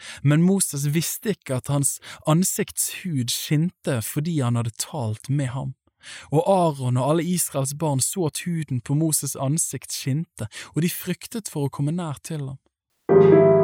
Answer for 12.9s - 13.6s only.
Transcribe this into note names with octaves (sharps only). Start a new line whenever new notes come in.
G#1 G#2 F3 G4
E4